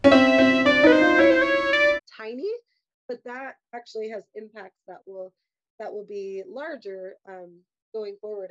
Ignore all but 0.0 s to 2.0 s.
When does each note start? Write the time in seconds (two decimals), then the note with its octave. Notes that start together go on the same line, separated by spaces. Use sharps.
0.04 C#4
0.11 C4 E5
0.38 C4
0.65 D4 D5
0.83 D#4 B4
0.92 C5
1.01 F4
1.18 E4 C#5
1.30 C5
1.42 C#5
1.73 D5